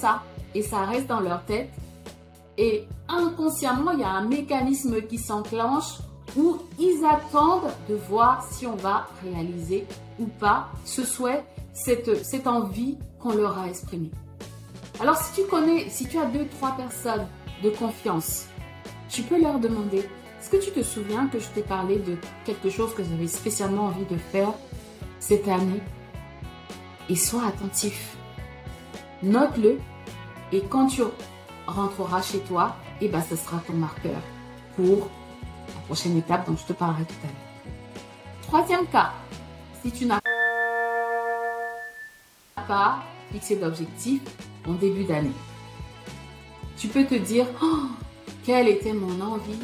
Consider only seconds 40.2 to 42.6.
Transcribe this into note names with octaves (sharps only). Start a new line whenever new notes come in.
A#3 A6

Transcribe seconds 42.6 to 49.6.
pas fixé d'objectif en début d'année, tu peux te dire, oh, quelle était mon envie